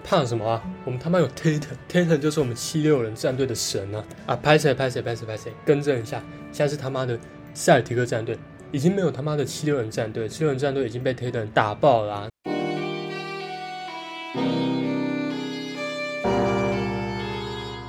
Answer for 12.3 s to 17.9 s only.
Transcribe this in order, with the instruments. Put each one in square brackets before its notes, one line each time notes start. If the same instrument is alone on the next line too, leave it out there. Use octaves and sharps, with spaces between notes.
[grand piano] D#3 G3 A#3 D4 F4 [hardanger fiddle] F#4
[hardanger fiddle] G4
G4
F#4
E4
[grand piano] C3 E3 G3 A#3 [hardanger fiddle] D#4
[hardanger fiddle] D4
G#4
D5
[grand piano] C2 A#2 G3 A#3 [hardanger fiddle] D5
[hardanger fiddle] A4
G#4